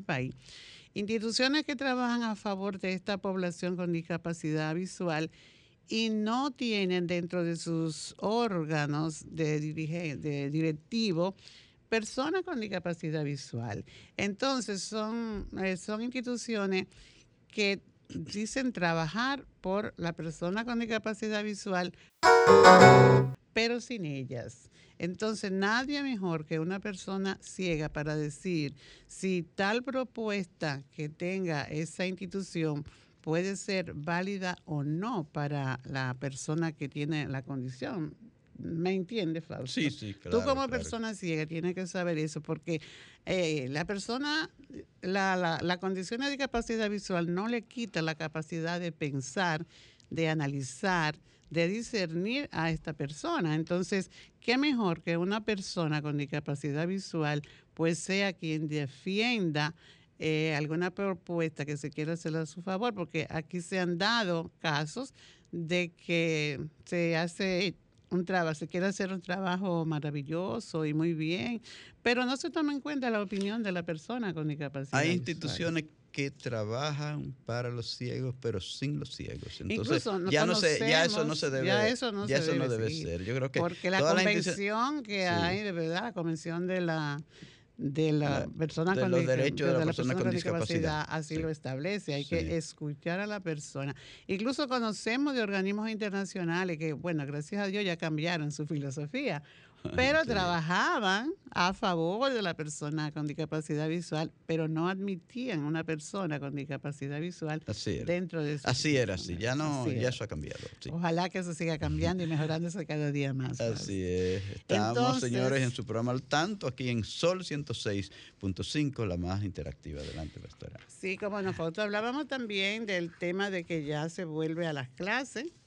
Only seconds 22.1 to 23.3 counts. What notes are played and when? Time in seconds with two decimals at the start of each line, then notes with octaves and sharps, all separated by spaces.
22.23 E4 F#4 A#4
22.47 G2 D#3
22.64 E3 F#3 A3 D4 D#4 F#4
22.79 C2 G2 B2 C#4 E5 F#5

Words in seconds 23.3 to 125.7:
pero sin ellas. Entonces, nadie mejor que una persona ciega para decir si tal propuesta que tenga esa institución puede ser válida o no para la persona que tiene la condición ¿Me entiendes, Fausto? Sí, sí, claro. Tú como persona ciega tienes que saber eso porque eh, la persona, la, la, la condición de discapacidad visual no le quita la capacidad de pensar, de analizar, de discernir a esta persona. Entonces, ¿qué mejor que una persona con discapacidad visual pues sea quien defienda eh, alguna propuesta que se quiera hacer a su favor? Porque aquí se han dado casos de que se hace un trabajo, se quiere hacer un trabajo maravilloso y muy bien, pero no se toma en cuenta la opinión de la persona con discapacidad. Hay instituciones que trabajan para los ciegos, pero sin los ciegos. Entonces, ya no se, ya eso no se debe, ya eso no, debe, ser. Yo creo que porque la convención que hay, de verdad, la convención de la de la, persona con, los derechos de, la, persona, con, discapacidad, así lo establece. Hay que escuchar a la persona. Incluso conocemos de organismos internacionales que bueno gracias a Dios ya cambiaron su filosofía pero trabajaban a favor de la persona con discapacidad visual, pero no admitían una persona con discapacidad visual dentro de su Así era, así, ya no, ya eso ha cambiado. Ojalá que eso siga cambiando y mejorándose cada día más. Así es. Estamos, señores, en su programa al tanto, aquí en Sol 106.5, la más interactiva. Adelante, pastora. Sí, como nosotros hablábamos también del tema de que ya se vuelve a las clases